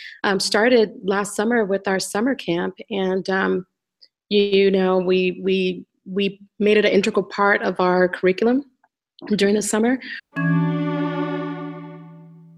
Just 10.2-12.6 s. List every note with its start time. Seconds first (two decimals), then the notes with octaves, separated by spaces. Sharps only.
10.36 E3 C#4 D4 F#4 G#6